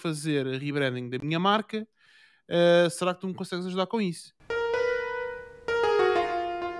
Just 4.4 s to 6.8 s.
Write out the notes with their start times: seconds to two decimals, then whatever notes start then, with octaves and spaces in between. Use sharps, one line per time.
4.50 A#4
4.74 B4
5.68 A#4
5.83 G#4
5.99 F#4
6.16 F4
6.62 F4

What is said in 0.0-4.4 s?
fazer rebranding da minha marca. eh, será que tu me consegues ajudar com isso?